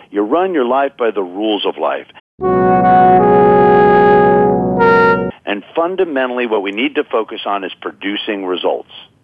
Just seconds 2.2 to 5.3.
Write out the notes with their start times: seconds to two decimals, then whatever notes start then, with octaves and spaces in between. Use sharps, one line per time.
2.41 C#2 B2 F#3 F#4
2.81 F#4
3.20 G#4
4.78 A#4